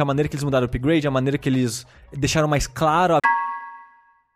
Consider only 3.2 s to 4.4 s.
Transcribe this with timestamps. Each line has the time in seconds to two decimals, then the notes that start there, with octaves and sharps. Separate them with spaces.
3.24 A#5 C#6 G#6 B6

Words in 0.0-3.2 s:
A maneira que eles mudaram o upgrade, a maneira que eles deixaram mais claro a